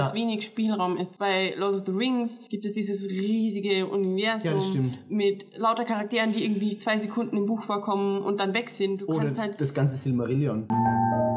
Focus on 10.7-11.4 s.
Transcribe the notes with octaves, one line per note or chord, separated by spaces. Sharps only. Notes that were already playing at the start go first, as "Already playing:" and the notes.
Already playing: A#2 A3 G5 A5
G5
D#5